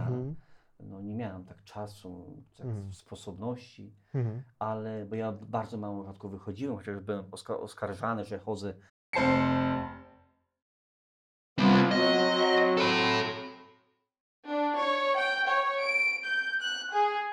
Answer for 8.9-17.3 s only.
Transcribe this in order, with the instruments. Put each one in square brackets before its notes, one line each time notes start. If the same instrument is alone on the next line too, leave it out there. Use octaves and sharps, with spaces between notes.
[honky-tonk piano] F1 C5 A5 C7 C#7
[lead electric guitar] G3 C4 [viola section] B3 D4 F4
[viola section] F#3 C4 [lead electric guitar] D#5
[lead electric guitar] A4 B5
[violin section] D4
C#5
G5
C#5
D7
G6
F#6
G#4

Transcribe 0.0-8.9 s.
Mhm. No, nie miałem tak czasu, tak Mhm. sposobności, Mhm. ale bo ja bardzo mało rzadko wychodziłem, chociaż byłem oska- oskarżany, że chodzę